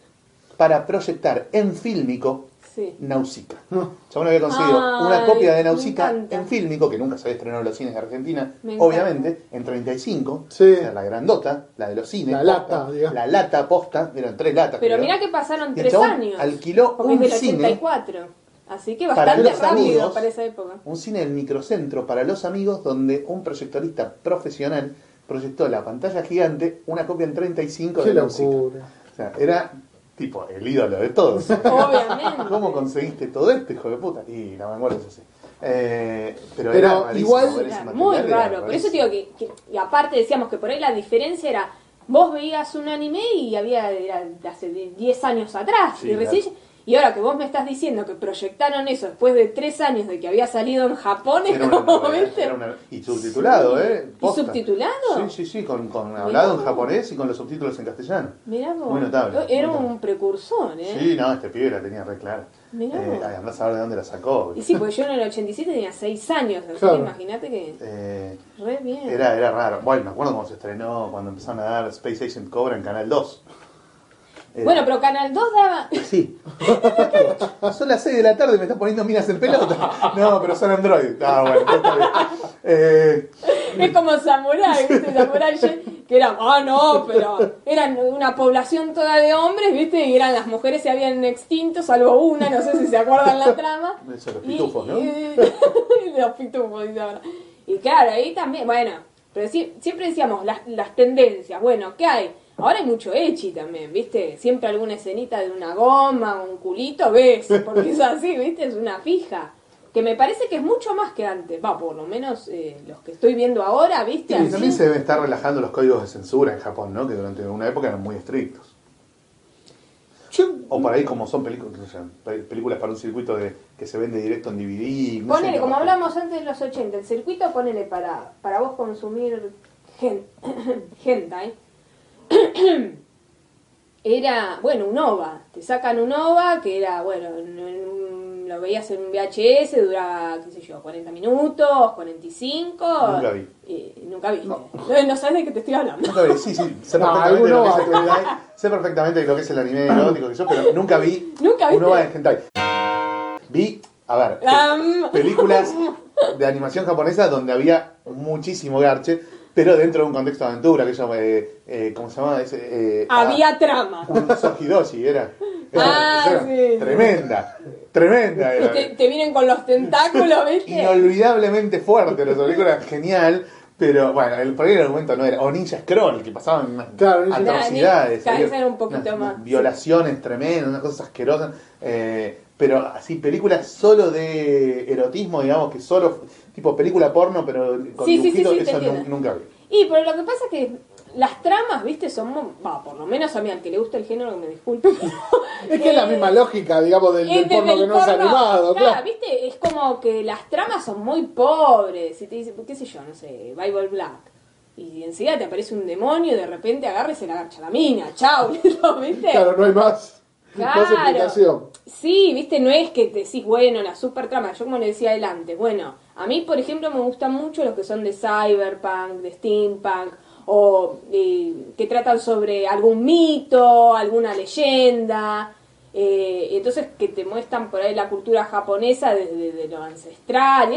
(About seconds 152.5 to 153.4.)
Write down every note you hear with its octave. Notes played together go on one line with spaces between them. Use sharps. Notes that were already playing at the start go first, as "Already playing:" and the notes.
D#4 A#4 C5 F#5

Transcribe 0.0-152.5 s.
para proyectar en fílmico Sí. Nausicaa. Yo me había conseguido Ay, una copia de encanta. en fílmico, que nunca se había estrenado en los cines de Argentina, Me obviamente, en 35, Sí. o sea, la grandota, la de los cines. La posta, lata, digamos. La lata posta, eran tres latas. Pero mirá que pasaron tres chabón años. alquiló porque un es del cine 84. Así que para bastante los rápido amigos. para esa época. un cine del microcentro para los amigos donde un proyectorista profesional proyectó la pantalla gigante una copia en 35 Qué de Nausicaa. locura. O sea, era tipo el ídolo de todos. Obviamente. ¿Cómo conseguiste todo esto, hijo de puta? Y la vanguardia es así. Eh, pero Pero era igual- Era muy era raro. Por eso digo que, que- y aparte decíamos que por ahí la diferencia era vos veías un anime y había era de hace 10 años atrás Sí, y recién y ahora que vos me estás diciendo que proyectaron eso después de 3 años de que había salido en Japón es como ¿viste? y subtitulado, ¿eh? ¿Y subtitulado? Sí, sí, sí, con, con hablado en japonés y con los subtítulos en castellano. Mirá vos. Muy notable, Era muy un precursor, ¿eh? Sí, no, este pibe la tenía re clara. Mirá Eh, vos. ay, a ver de dónde la sacó. Y sí, porque yo en el 87 tenía 6 años, así Claro. que imagínate que Eh, re bien. era, era raro. Bueno, me acuerdo cuando se estrenó, cuando empezaron a dar Space Agent Cobra en Canal 2. Era- Bueno, pero Canal 2 daba Sí. son las 6 de la tarde y me estás poniendo minas en pelota. No, pero son Android. Ah, bueno, está bien. Eh, Es como Samurai, ¿viste? Samurai que era, ah, no, pero eran una población toda de hombres, ¿viste? Y eran las mujeres se habían extinto, salvo una, no sé si se acuerdan la trama. Eso, los Y- pitufos, ¿no? y- los pitufos, dice ahora. Y claro, ahí también, bueno, pero sí- siempre decíamos las, las tendencias, bueno, ¿qué hay? Ahora hay mucho echi también, ¿viste? Siempre alguna escenita de una goma, un culito, ves, porque es así, ¿viste? Es una fija. Que me parece que es mucho más que antes. Va, por lo menos eh, los que estoy viendo ahora, ¿viste? y también se deben estar relajando los códigos de censura en Japón, ¿no? Que durante una época eran muy estrictos. Yo- O por ahí como son películas, o sea, pe- películas para un circuito de, que se vende directo en DVD. no sé, Ponele, como hablamos antes de los 80, el circuito ponele para, para vos consumir gen, hentai. Era, bueno, un OVA. Te sacan un OVA que era, bueno, en- en un- lo veías en un VHS, duraba, qué sé yo, 40 minutos, 45. Nunca vi. Y nunca viste. No. no sabes de qué te estoy hablando. Nunca vi, sí, sí, sé No, perfectamente, lo que es el hentai, sé perfectamente lo que es el anime erótico que yo, pero nunca vi ¿Nunca viste? uno de hentai.